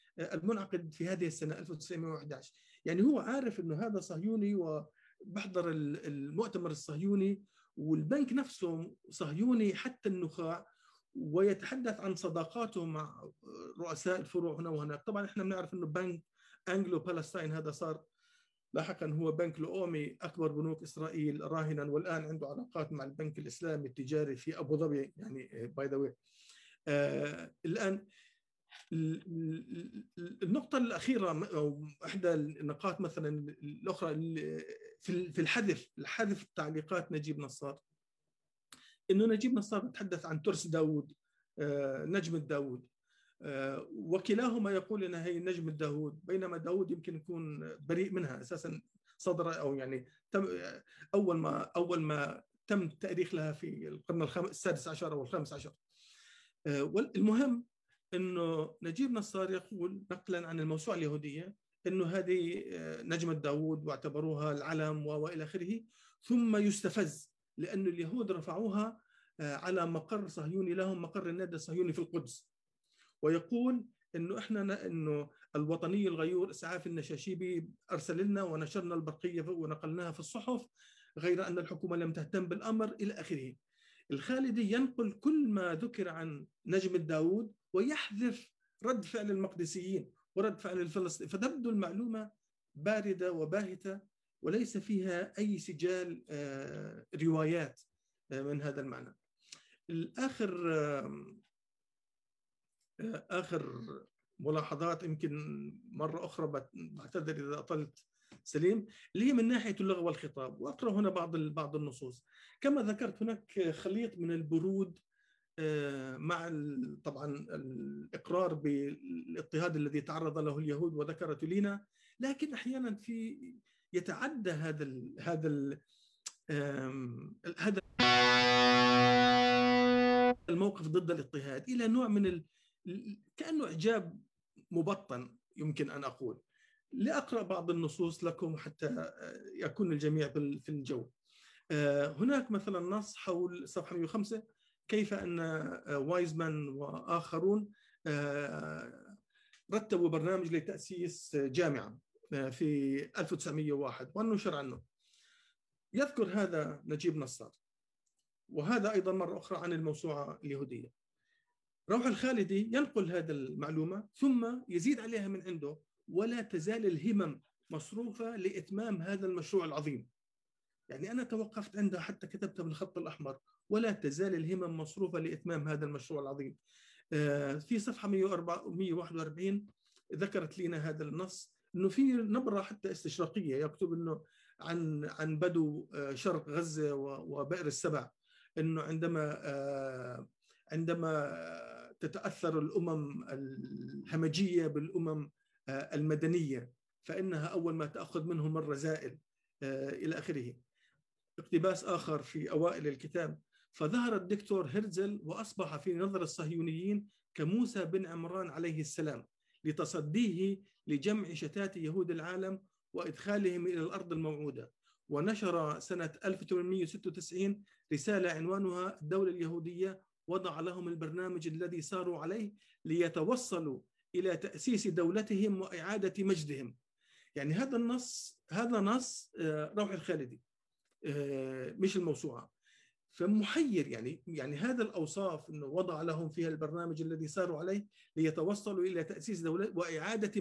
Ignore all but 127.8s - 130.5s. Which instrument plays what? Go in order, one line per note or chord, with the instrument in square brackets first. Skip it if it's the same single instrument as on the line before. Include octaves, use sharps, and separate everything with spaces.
[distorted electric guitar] B3 F#4